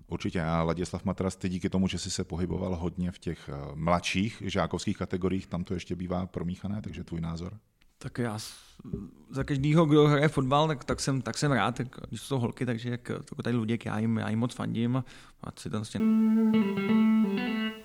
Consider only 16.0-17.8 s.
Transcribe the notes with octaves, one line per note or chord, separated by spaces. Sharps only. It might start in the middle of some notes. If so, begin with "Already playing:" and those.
Already playing: A3
A3
G3
G3
A3
G3
B3
A3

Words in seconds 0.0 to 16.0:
Určitě a Ladislav Matras, ty díky tomu, že jsi se pohyboval hodně v těch eh, mladších žákovských kategoriích, tam to ještě bývá promíchané, takže tvůj názor? Tak já za každýho, kdo hraje fotbal, tak, tak, jsem, tak jsem rád, tak, když jsou holky, takže jak to tady Luděk, já jim, já jim moc fandím a, si to vlastně